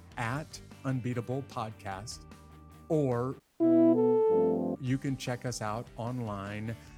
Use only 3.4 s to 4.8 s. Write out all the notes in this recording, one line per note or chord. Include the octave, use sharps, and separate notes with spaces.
B2 B3 E4
A4
G2 F3 A3 C4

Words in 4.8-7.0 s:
you can check us out online